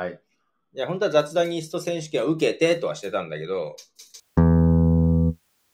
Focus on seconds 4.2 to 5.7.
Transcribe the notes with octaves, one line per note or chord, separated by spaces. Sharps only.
E2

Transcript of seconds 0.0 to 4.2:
はい。いや、本当は雑談ニスト選手権を受けてとはしてたんだけど、